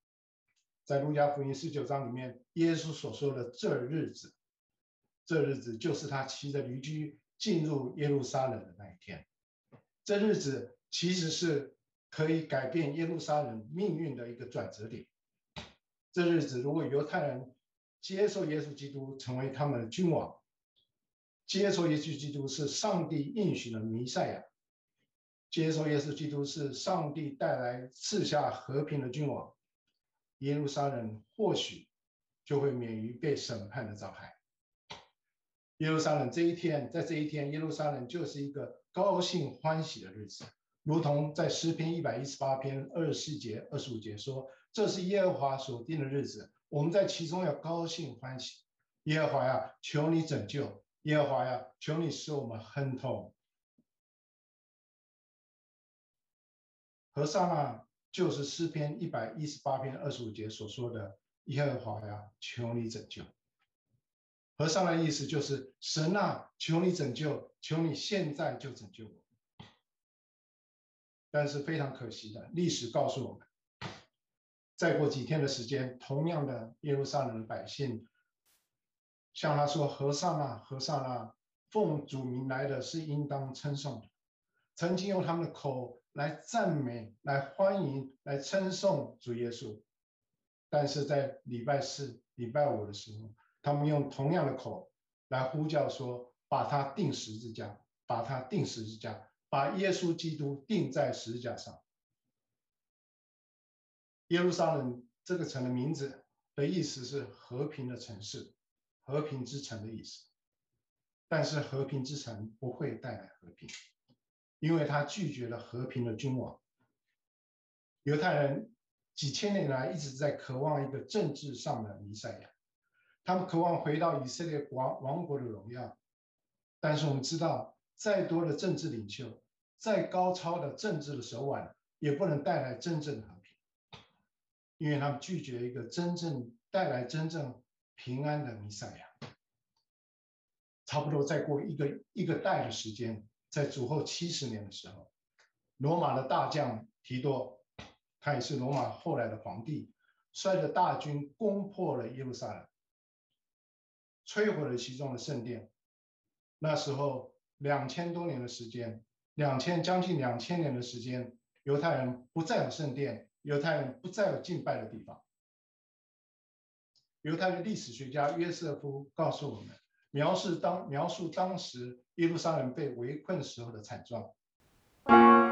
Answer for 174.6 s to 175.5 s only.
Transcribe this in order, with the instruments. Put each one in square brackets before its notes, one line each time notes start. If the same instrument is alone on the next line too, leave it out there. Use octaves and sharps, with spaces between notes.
[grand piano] A#3 F4 F#5 [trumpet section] C#4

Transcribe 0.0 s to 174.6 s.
在路加福音十九章里面，耶稣所说的这日子，这日子就是他骑着驴驹。进入耶路撒冷的那一天，这日子其实是可以改变耶路撒冷命运的一个转折点。这日子，如果犹太人接受耶稣基督成为他们的君王，接受耶稣基督是上帝应许的弥赛亚，接受耶稣基督是上帝带来赐下和平的君王，耶路撒冷或许就会免于被审判的遭害。耶路撒冷这一天，在这一天，耶路撒冷就是一个高兴欢喜的日子，如同在诗篇一百一十八篇二十四节、二十五节说：“这是耶和华所定的日子，我们在其中要高兴欢喜。”耶和华呀，求你拯救！耶和华呀，求你使我们亨通。和尚啊就是诗篇一百一十八篇二十五节所说的：“耶和华呀，求你拯救。”和尚的意思就是神啊，求你拯救，求你现在就拯救我。但是非常可惜的，历史告诉我们，再过几天的时间，同样的耶路撒冷的百姓向他说：“和尚啊，和尚啊，奉主名来的是应当称颂的。”曾经用他们的口来赞美、来欢迎、来称颂主耶稣，但是在礼拜四、礼拜五的时候。他们用同样的口来呼叫说：“把他钉十字架，把他钉十字架，把耶稣基督钉在十字架上。”耶路撒冷这个城的名字的意思是“和平的城市”，“和平之城”的意思。但是和平之城不会带来和平，因为他拒绝了和平的君王。犹太人几千年来一直在渴望一个政治上的弥赛亚。他们渴望回到以色列王王国的荣耀，但是我们知道，再多的政治领袖，再高超的政治的手腕，也不能带来真正的和平，因为他们拒绝一个真正带来真正平安的弥赛亚。差不多再过一个一个代的时间，在主后七十年的时候，罗马的大将提多，他也是罗马后来的皇帝，率着大军攻破了耶路撒冷。摧毁了其中的圣殿。那时候两千多年的时间，两千将近两千年的时间，犹太人不再有圣殿，犹太人不再有敬拜的地方。犹太的历史学家约瑟夫告诉我们，描述当描述当时耶路撒冷被围困时候的惨状。